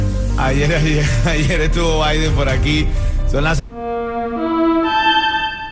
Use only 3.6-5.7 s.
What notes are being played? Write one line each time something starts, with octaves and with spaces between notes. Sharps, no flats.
A#3
E4
A5 G6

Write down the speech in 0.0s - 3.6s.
Ayer, ayer, ayer estuvo Biden por aquí. Son las